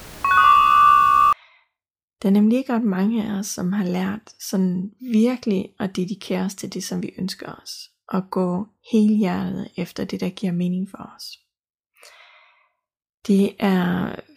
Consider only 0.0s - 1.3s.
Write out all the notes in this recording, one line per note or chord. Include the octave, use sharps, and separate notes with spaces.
C#6
F#6
D#6
D6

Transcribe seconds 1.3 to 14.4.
Der er nemlig ikke ret mange af os, som har lært sådan virkelig at dedikere os til det, som vi ønsker os, og gå hele hjertet efter det, der giver mening for os. Det er